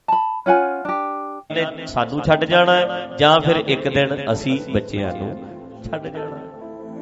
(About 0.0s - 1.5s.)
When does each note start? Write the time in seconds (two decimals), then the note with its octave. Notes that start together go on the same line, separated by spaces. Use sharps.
0.08 A5 B5
0.46 C#4 F4 F#5 G#5
0.85 D4 G4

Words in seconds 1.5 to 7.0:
ਨੇ ਸਾਨੂੰ ਛੱਡ ਜਾਣਾ ਹੈ, ਜਾਂ ਫਿਰ ਇੱਕ ਦਿਨ ਅਸੀਂ ਬੱਚਿਆਂ ਨੂੰ ਛੱਡ ਜਾਣਾ